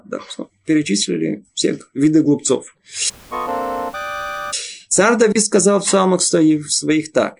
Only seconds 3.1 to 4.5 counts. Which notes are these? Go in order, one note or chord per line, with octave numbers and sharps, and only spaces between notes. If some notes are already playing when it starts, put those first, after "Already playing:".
B3 F4 A4 D#5 C#6
A#3 C4 D4 A4
D5 G5 D6 D#6 F#6